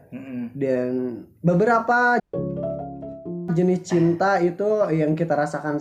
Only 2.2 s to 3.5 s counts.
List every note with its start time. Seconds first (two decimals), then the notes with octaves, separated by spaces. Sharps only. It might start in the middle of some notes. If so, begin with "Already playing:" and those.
2.33 C#2 C#3 F3 C#5
2.56 D5
2.63 E5
2.70 D5
2.79 F5
3.02 E5
3.25 F3